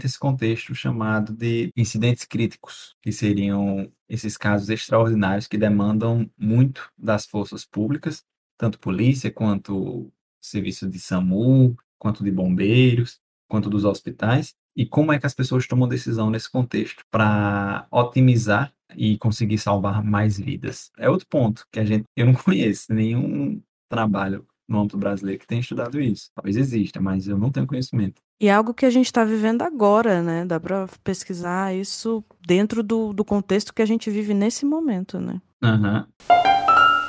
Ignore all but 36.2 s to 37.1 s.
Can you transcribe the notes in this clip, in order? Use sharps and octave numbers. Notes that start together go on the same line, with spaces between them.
F5
G5
E6
F6